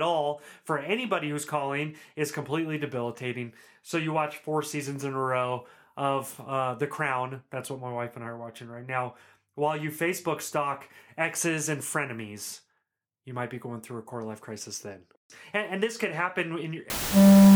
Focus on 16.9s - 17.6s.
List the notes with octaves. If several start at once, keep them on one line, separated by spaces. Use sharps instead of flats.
G3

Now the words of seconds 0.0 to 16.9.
all for anybody who's calling is completely debilitating. So you watch four seasons in a row of uh, The Crown. That's what my wife and I are watching right now. While you Facebook stalk exes and frenemies, you might be going through a quarter life crisis then. And, and this could happen in your